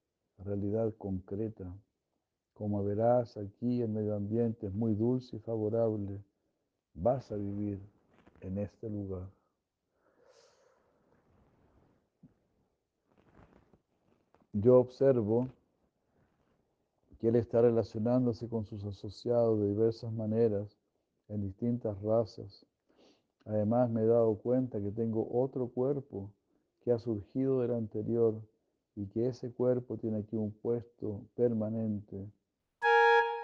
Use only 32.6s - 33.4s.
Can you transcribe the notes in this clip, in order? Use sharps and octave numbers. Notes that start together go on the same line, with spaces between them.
A#4 G#5